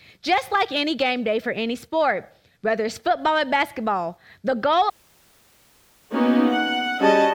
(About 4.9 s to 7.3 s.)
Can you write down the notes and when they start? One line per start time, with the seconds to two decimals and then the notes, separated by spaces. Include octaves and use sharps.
6.12 A#3 B3 C#4 D#4 F#4
6.47 F#5
7.00 G3 C#4 F#4 G#4 D#5 A5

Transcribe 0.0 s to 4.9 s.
Just like any game day for any sport, whether it's football or basketball, the goal